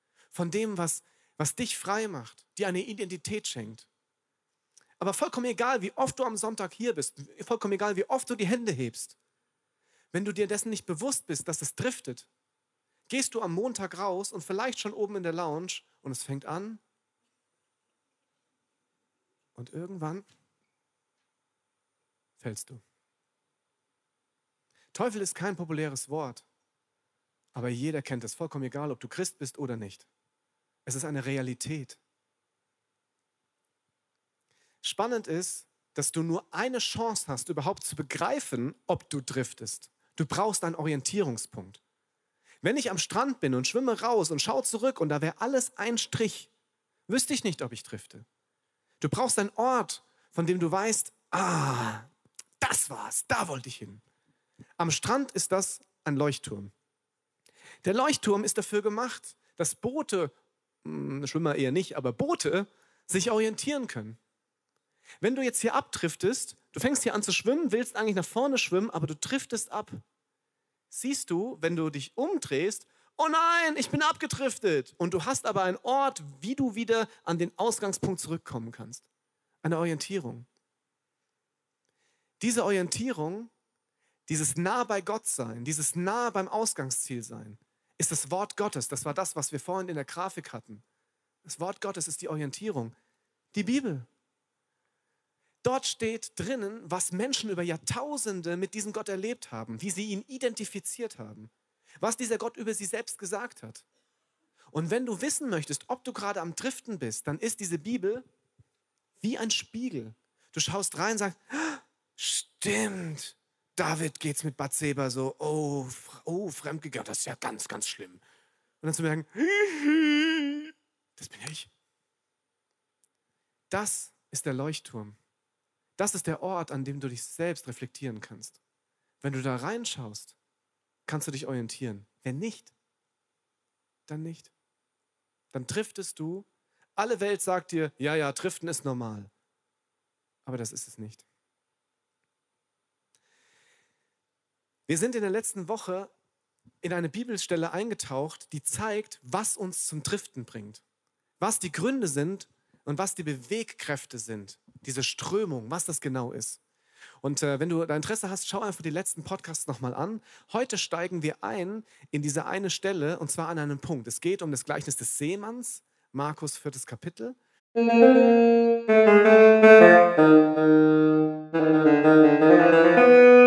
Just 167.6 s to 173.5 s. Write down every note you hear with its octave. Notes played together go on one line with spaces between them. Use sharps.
A#3
A#3
C4
A#3
A3
G#3
A3
A3
F3
D#3
D#3
E3
D#3
D#3
D3
D#3
D3
D#3
F3
E3
E3
F3
B3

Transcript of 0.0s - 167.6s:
Von dem, was, was dich frei macht, dir eine Identität schenkt. Aber vollkommen egal, wie oft du am Sonntag hier bist, vollkommen egal, wie oft du die Hände hebst, wenn du dir dessen nicht bewusst bist, dass es driftet, gehst du am Montag raus und vielleicht schon oben in der Lounge und es fängt an. Und irgendwann fällst du. Teufel ist kein populäres Wort, aber jeder kennt es, vollkommen egal, ob du Christ bist oder nicht. Es ist eine Realität. Spannend ist, dass du nur eine Chance hast, überhaupt zu begreifen, ob du driftest. Du brauchst einen Orientierungspunkt. Wenn ich am Strand bin und schwimme raus und schaue zurück und da wäre alles ein Strich, wüsste ich nicht, ob ich drifte. Du brauchst einen Ort, von dem du weißt, ah, das war's, da wollte ich hin. Am Strand ist das ein Leuchtturm. Der Leuchtturm ist dafür gemacht, dass Boote, hm, Schwimmer eher nicht, aber Boote sich orientieren können. Wenn du jetzt hier abdriftest, du fängst hier an zu schwimmen, willst eigentlich nach vorne schwimmen, aber du driftest ab siehst du, wenn du dich umdrehst, oh nein, ich bin abgedriftet. Und du hast aber einen Ort, wie du wieder an den Ausgangspunkt zurückkommen kannst. Eine Orientierung. Diese Orientierung, dieses nah bei Gott sein, dieses nah beim Ausgangsziel sein, ist das Wort Gottes. Das war das, was wir vorhin in der Grafik hatten. Das Wort Gottes ist die Orientierung. Die Bibel. Dort steht drinnen, was Menschen über Jahrtausende mit diesem Gott erlebt haben, wie sie ihn identifiziert haben, was dieser Gott über sie selbst gesagt hat. Und wenn du wissen möchtest, ob du gerade am Driften bist, dann ist diese Bibel wie ein Spiegel. Du schaust rein und sagst, ah, stimmt, David geht's mit Bathseba so, oh, oh, fremdgegangen, das ist ja ganz, ganz schlimm. Und dann zu merken, das bin ja ich. Das ist der Leuchtturm. Das ist der Ort, an dem du dich selbst reflektieren kannst. Wenn du da reinschaust, kannst du dich orientieren. Wenn nicht, dann nicht. Dann driftest du. Alle Welt sagt dir, ja, ja, driften ist normal. Aber das ist es nicht. Wir sind in der letzten Woche in eine Bibelstelle eingetaucht, die zeigt, was uns zum Driften bringt. Was die Gründe sind, und was die Bewegkräfte sind, diese Strömung, was das genau ist. Und äh, wenn du da Interesse hast, schau einfach die letzten Podcasts nochmal an. Heute steigen wir ein in diese eine Stelle und zwar an einem Punkt. Es geht um das Gleichnis des Seemanns, Markus viertes Kapitel.